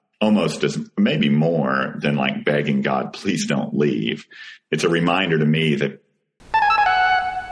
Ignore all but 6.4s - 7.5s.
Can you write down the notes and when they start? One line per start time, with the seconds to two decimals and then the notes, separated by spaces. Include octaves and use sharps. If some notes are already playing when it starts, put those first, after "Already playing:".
6.54 A5
6.62 G#5
6.70 E6
6.78 G#5
6.86 F#5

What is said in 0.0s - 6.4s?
almost as maybe more than like begging God, please don't leave. It's a reminder to me that